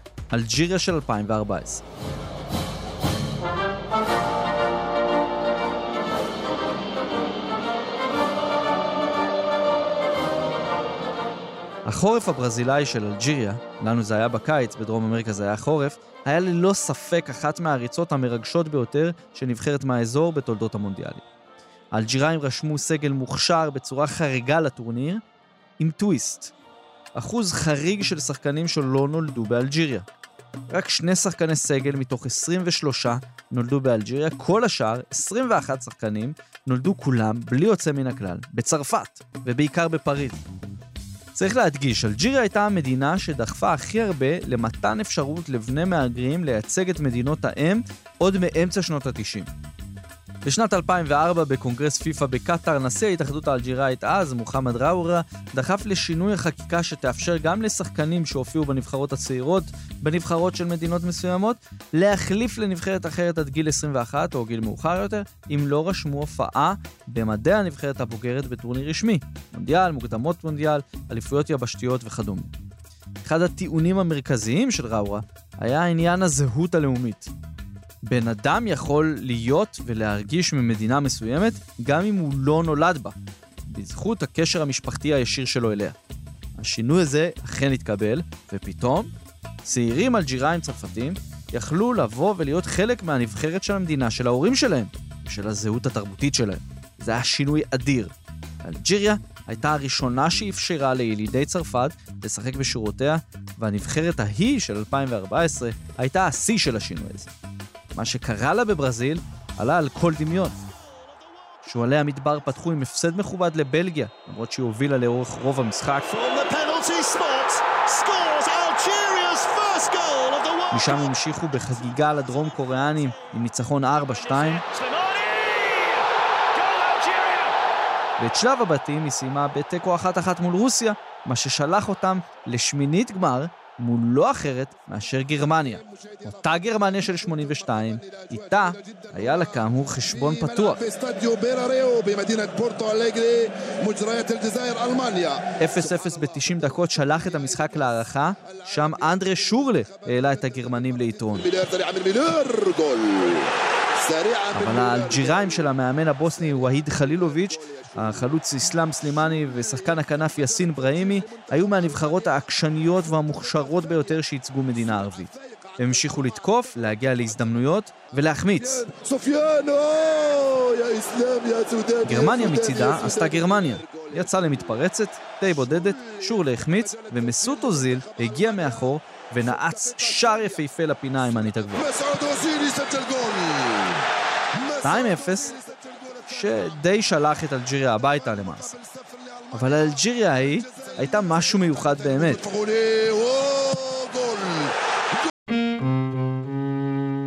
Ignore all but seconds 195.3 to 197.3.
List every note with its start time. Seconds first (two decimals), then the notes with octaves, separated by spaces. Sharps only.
195.49 A#3
195.82 C3
196.16 C3
196.48 C#3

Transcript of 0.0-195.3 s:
אלג'יריה של 2014. החורף הברזילאי של אלג'יריה, לנו זה היה בקיץ, בדרום אמריקה זה היה חורף, היה ללא ספק אחת מהריצות המרגשות ביותר של נבחרת מהאזור בתולדות המונדיאלים. האלג'יראים רשמו סגל מוכשר בצורה חריגה לטורניר, עם טוויסט. אחוז חריג של שחקנים שלא נולדו באלג'יריה. רק שני שחקני סגל מתוך 23 נולדו באלג'יריה, כל השאר, 21 שחקנים, נולדו כולם, בלי יוצא מן הכלל, בצרפת, ובעיקר בפריז. צריך להדגיש, אלג'יריה הייתה המדינה שדחפה הכי הרבה למתן אפשרות לבני מהגרים לייצג את מדינות האם עוד מאמצע שנות ה-90. בשנת 2004 בקונגרס פיפ"א בקטאר, נשיא ההתאחדות האלג'יראית אז, מוחמד ראורה, דחף לשינוי החקיקה שתאפשר גם לשחקנים שהופיעו בנבחרות הצעירות, בנבחרות של מדינות מסוימות, להחליף לנבחרת אחרת עד גיל 21 או גיל מאוחר יותר, אם לא רשמו הופעה במדעי הנבחרת הבוגרת בטורניר רשמי, מונדיאל, מוקדמות מונדיאל, אליפויות יבשתיות וכדומה. אחד הטיעונים המרכזיים של ראורה היה עניין הזהות הלאומית. בן אדם יכול להיות ולהרגיש ממדינה מסוימת גם אם הוא לא נולד בה, בזכות הקשר המשפחתי הישיר שלו אליה. השינוי הזה אכן התקבל, ופתאום צעירים אלג'יראים צרפתים יכלו לבוא ולהיות חלק מהנבחרת של המדינה של ההורים שלהם, של הזהות התרבותית שלהם. זה היה שינוי אדיר. אלג'יריה הייתה הראשונה שאפשרה לילידי צרפת לשחק בשורותיה, והנבחרת ההיא של 2014 הייתה השיא של השינוי הזה. מה שקרה לה בברזיל עלה על כל דמיון. שועלי המדבר פתחו עם הפסד מכובד לבלגיה, למרות שהיא הובילה לאורך רוב המשחק. משם המשיכו בחגיגה לדרום קוריאנים עם ניצחון 4-2. ואת שלב הבתים היא סיימה בתיקו 1-1 מול רוסיה, מה ששלח אותם לשמינית גמר מול לא אחרת מאשר גרמניה. אותה גרמניה של 82, איתה היה לה כאמור חשבון פתוח. 0-0 ב-90 דקות שלח את המשחק להערכה, שם אנדרה שורלה העלה את הגרמנים ליתרון. אבל האלג'יראים של המאמן הבוסני והיד חלילוביץ', החלוץ אסלאם סלימני ושחקן הכנף יאסין בראימי, היו מהנבחרות העקשניות והמוכשרות ביותר שייצגו מדינה ערבית. הם המשיכו לתקוף, להגיע להזדמנויות ולהחמיץ. גרמניה מצידה עשתה גרמניה. יצאה למתפרצת, די בודדת, שור להחמיץ, ומסות אוזיל הגיע מאחור ונעץ שער יפהפה לפינה הימנית הגבוהה. 2-0, שדי שלח את אלג'יריה הביתה למעשה. אבל אלג'יריה ההיא הייתה משהו מיוחד באמת.